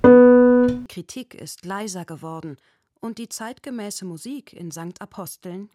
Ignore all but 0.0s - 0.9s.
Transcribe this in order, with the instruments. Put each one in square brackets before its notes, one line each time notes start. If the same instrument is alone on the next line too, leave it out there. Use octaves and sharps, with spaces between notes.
[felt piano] B3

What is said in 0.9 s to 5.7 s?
Kritik ist leiser geworden und die zeitgemäße Musik in St. Aposteln